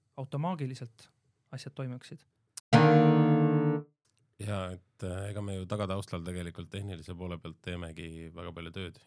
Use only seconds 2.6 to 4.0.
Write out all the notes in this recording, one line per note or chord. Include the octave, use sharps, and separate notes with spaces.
D3 D#3 A#3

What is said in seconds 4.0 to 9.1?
ja et äh, ega me ju tagataustal tegelikult tehnilise poole pealt teemegi väga palju tööd